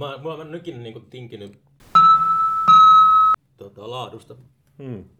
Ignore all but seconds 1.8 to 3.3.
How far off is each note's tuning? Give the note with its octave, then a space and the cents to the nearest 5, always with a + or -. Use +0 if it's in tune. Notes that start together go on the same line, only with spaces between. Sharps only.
E6 -10
E6 -45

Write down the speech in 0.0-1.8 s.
Mä, mulla on nykin niin tinkinyt